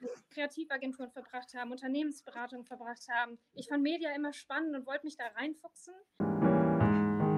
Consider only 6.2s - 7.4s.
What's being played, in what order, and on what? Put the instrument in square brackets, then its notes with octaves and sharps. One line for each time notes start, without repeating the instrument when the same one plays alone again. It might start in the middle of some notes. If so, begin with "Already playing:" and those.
Already playing: [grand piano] G#2 E3 G3 A#3 C#4
E3 G3 A#3 C#4
G#2
D#3 G#3